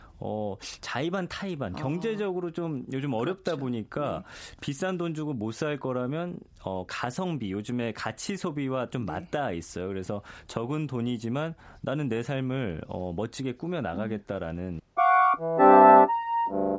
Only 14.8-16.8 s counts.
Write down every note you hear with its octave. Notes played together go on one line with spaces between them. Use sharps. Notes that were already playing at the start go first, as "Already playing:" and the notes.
F5 F#5 C#6 D6
E3
G2 C4 D4 G4 E5 A5
A#5
D2 G2